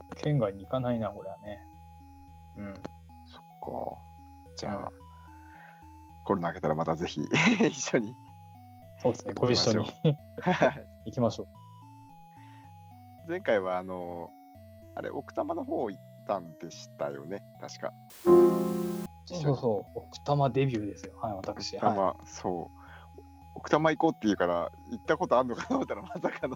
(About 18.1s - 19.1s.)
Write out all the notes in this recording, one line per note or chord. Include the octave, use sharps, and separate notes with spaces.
F3 G#3 C4 F4 F#4